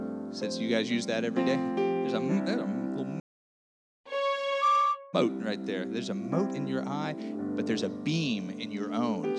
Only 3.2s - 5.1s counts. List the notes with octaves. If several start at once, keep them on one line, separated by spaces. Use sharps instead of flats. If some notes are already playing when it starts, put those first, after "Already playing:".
C#5
D6